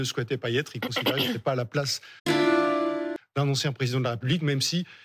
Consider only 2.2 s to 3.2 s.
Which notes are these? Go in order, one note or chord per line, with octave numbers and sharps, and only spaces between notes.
D4 E4 F4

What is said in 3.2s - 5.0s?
d'un ancien président de la République, même si